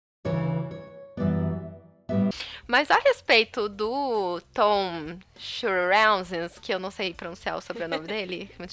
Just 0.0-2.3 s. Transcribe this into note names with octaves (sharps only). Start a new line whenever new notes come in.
D2 C#3 E3 C#5
C#5
F#2 E3 G3 B3 D5
A2 G3 B3 E5